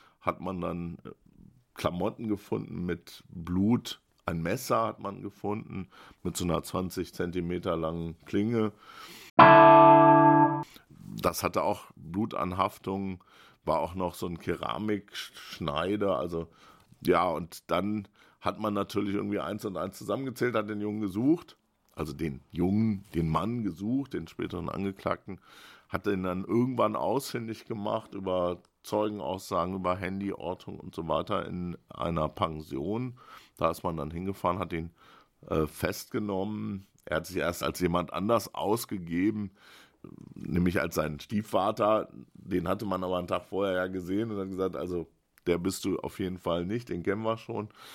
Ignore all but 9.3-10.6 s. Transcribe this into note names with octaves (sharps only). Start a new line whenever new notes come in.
D3 D4 E4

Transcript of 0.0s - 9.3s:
hat man dann äh, Klamotten gefunden mit Blut. Ein Messer hat man gefunden mit so einer 20 Zentimeter langen Klinge.